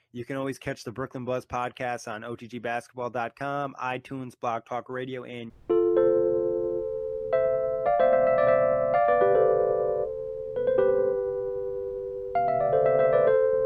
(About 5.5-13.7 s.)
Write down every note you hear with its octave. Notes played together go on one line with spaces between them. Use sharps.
F4 A4
A4 C5
C5 E5
D5 F5
C5 E5
C5 E5
E5
D5
C5 E5
D5 F5
B4 D5
G4 B4
A4 C5
B4
C5
G4 B4
F5
E5
D5
A4 C5
C5 E5
C5 E5
B4 D5
A4 C5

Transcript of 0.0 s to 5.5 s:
You can always catch the Brooklyn Buzz podcast on OTGBasketball.com, iTunes, Blog Talk Radio, and